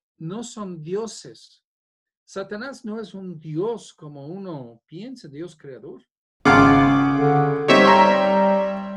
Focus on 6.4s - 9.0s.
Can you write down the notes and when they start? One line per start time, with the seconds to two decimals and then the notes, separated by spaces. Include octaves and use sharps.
6.45 G#1 C#3 F4 F#5 D6
7.12 D3
7.68 G3 C4 D#4 G4 C#5 E5
7.85 G5 A#5 C6